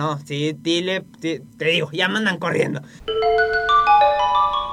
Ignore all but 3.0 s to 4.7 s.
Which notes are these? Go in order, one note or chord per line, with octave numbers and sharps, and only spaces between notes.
A4
F5
F#6
F#6
D6
G#5
D5
B5
D6
C#6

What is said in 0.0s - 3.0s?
no, sí, dile, te digo, ya me andan corriendo.